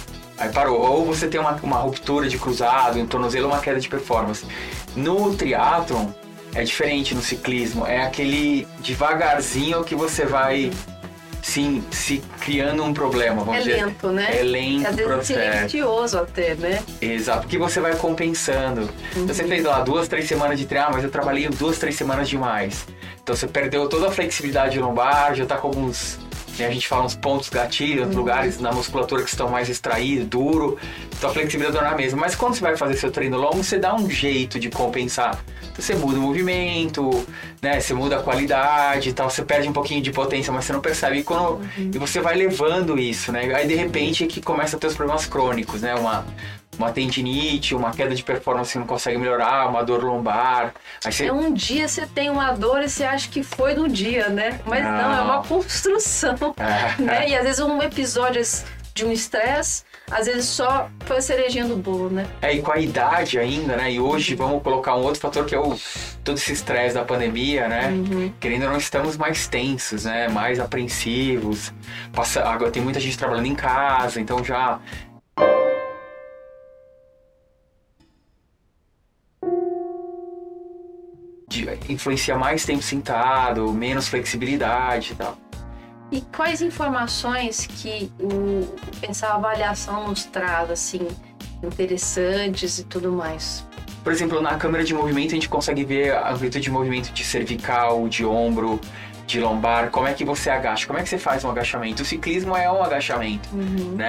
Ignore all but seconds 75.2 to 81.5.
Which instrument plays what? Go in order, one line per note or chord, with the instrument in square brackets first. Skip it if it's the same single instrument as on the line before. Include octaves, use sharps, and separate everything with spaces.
[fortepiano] C5 D5 C6
[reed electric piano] F4 F#4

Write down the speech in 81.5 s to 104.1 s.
influencia mais tempo sentado, menos flexibilidade e tal. E quais informações que o, essa avaliação nos traz, assim, interessantes e tudo mais? Por exemplo, na câmera de movimento a gente consegue ver a amplitude de movimento de cervical, de ombro, de lombar, como é que você agacha, como é que você faz um agachamento. O ciclismo é um agachamento, né?